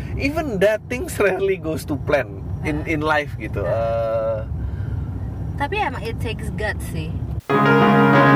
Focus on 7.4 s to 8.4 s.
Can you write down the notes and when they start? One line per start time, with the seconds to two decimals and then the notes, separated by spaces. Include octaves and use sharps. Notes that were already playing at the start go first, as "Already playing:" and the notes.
7.50 C#3 G#3 G#4
7.66 A#4
7.82 C#3 G#3
8.13 C#3 G#3 C#5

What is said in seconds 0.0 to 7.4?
even that things rarely goes to plan in in life gitu. Eh, tapi emang it takes guts sih